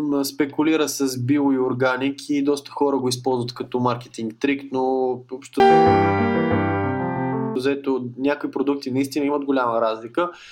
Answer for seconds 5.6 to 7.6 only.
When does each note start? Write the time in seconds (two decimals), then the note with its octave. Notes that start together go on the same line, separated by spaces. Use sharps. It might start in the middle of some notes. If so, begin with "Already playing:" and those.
Already playing: A#3 G4 G5
5.70 E3
5.86 G2
6.01 G3
6.18 A#3
6.34 E3
6.51 G2
6.68 G3
6.84 C3
6.99 F3
7.16 C3
7.32 A3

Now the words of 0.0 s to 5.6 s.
спекулира с био и органик и доста хора го използват като маркетинг трик, но общо